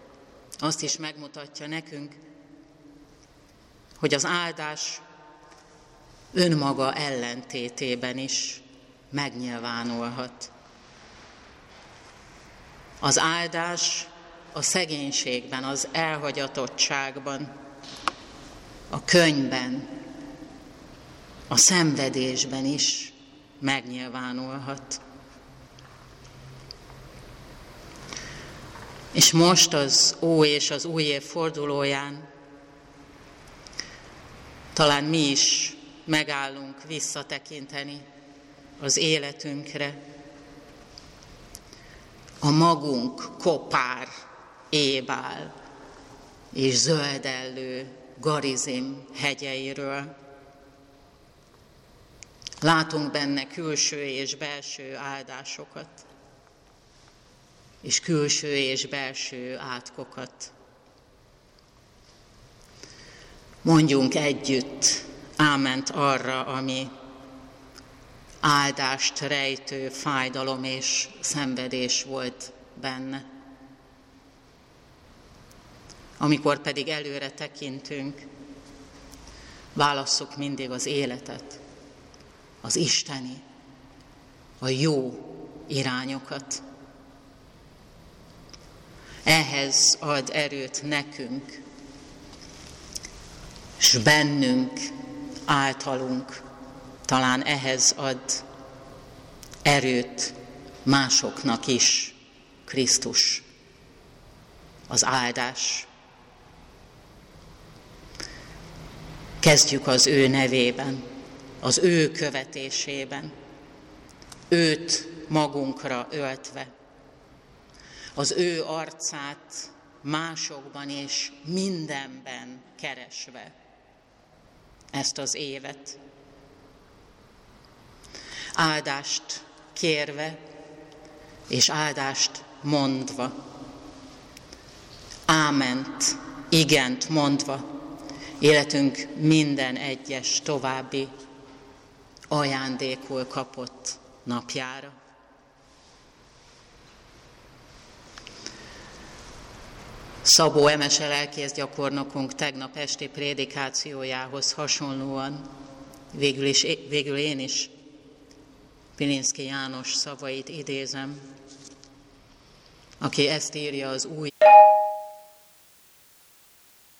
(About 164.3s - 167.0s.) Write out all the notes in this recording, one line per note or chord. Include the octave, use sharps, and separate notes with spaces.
D#5 G#5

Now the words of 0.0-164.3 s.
azt is megmutatja nekünk, hogy az áldás önmaga ellentétében is megnyilvánulhat. Az áldás a szegénységben, az elhagyatottságban, a könyvben, a szenvedésben is megnyilvánulhat. És most az Ó és az új év fordulóján talán mi is megállunk visszatekinteni az életünkre, a magunk kopár ébál és zöldellő garizim hegyeiről. Látunk benne külső és belső áldásokat, és külső és belső átkokat. Mondjunk együtt áment arra, ami áldást rejtő fájdalom és szenvedés volt benne. Amikor pedig előre tekintünk, válasszuk mindig az életet, az isteni, a jó irányokat. Ehhez ad erőt nekünk, s bennünk, általunk, talán ehhez ad erőt másoknak is Krisztus, az áldás. Kezdjük az ő nevében, az ő követésében, őt magunkra öltve, az ő arcát másokban és mindenben keresve ezt az évet. Áldást kérve és áldást mondva. Áment, igent mondva életünk minden egyes további ajándékul kapott napjára. Szabó Emese lelkész gyakornokunk tegnap esti prédikációjához hasonlóan, végül, is, végül én is Pilinszki János szavait idézem, aki ezt írja az Új